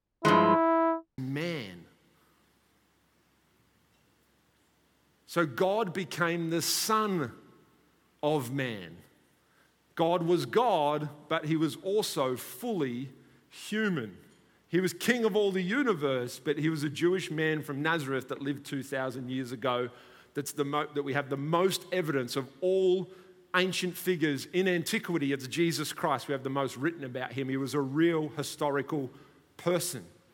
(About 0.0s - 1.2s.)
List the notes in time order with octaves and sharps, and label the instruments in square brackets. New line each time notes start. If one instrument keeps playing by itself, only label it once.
[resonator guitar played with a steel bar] G2 F3 G#3 [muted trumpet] E4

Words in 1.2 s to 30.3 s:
man. So God became the Son of man. God was God, but he was also fully human. He was king of all the universe, but he was a Jewish man from Nazareth that lived 2,000 years ago. That's the mo- that we have the most evidence of all ancient figures in antiquity. It's Jesus Christ. We have the most written about him. He was a real historical person.